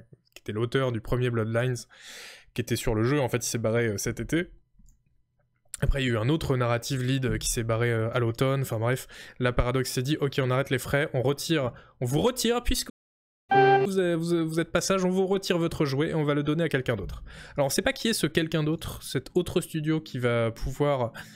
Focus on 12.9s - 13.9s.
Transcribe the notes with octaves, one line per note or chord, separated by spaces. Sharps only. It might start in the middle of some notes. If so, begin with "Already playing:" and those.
C#3 G4 G5